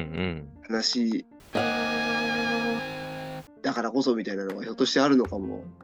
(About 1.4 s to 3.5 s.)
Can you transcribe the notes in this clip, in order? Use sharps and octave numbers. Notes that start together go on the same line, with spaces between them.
D#3 A#3 C4 D#5 F5 F#5 G#5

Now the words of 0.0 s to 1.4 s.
話